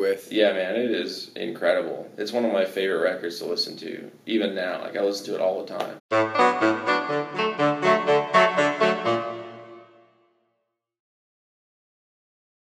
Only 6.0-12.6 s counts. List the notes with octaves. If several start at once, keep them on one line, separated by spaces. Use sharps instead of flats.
A2
F#3 B3 D4
A2
F#3 B3 D4
D3
F#3 A3
D3
F#3 A3
D3
F#3 A3
D3
F#3 A3
A#2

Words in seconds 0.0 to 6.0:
with. yeah, man, it is incredible. It's one of my favorite records to listen to, even now. Like I listen to it all the time,